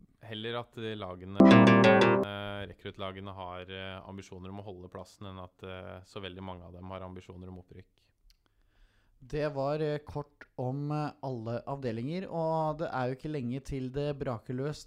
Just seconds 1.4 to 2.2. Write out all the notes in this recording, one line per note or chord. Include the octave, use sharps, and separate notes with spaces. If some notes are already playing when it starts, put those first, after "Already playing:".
Already playing: G3 C4 E4
A#2
A#2
A2
A#2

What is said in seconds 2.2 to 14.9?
rekruttlagene har eh, ambisjoner om å holde plassen, enn at eh, så veldig mange av dem har ambisjoner om opprykk. Det var eh, kort om eh, alle avdelinger, og det er jo ikke lenge til det braker løs.